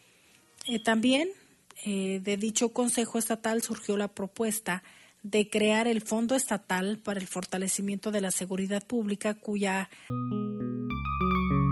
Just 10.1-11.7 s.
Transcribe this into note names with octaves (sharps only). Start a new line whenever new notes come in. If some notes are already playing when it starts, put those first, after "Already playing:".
Already playing: B2 B3 D#6
G#3
B2
C#2 D6
D#6
F#3 D6
D6
C#6
C#3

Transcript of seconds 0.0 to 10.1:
Eh, también eh, de dicho Consejo Estatal surgió la propuesta de crear el Fondo Estatal para el Fortalecimiento de la Seguridad Pública, cuya